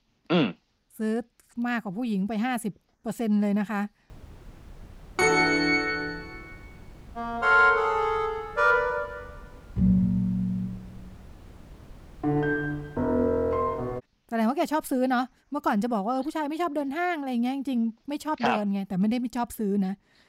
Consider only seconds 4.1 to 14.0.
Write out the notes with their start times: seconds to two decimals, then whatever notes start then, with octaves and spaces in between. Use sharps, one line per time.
5.19 E3 D4 F#4 A4 C#7
7.16 A#3
7.42 A4 A#4 C#5 F#5 C6 F6
7.75 G#4 A4
8.56 A#4 B4 D5
9.76 A#2 F#3
12.24 D3
12.43 G6
12.96 E1
13.53 C6
13.78 B2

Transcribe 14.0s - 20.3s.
แสดงว่าแกชอบซื้อเนาะเมื่อก่อนจะบอกว่าเออผู้ชายไม่ชอบเดินห้างอะไรเงี้ยจริงๆไม่ชอบครับเดินไงแต่ไม่ได้ไม่ชอบซื้อนะ